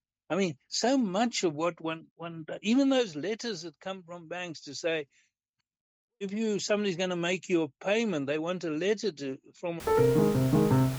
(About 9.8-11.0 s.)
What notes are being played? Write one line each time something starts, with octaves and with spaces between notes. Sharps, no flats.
A4
C3 A#4
D#3 G#3
C3
D#3 G#3
C3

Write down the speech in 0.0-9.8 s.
I mean, so much of what one, one, even those letters that come from banks to say, if you somebody's going to make you a payment, they want a letter to from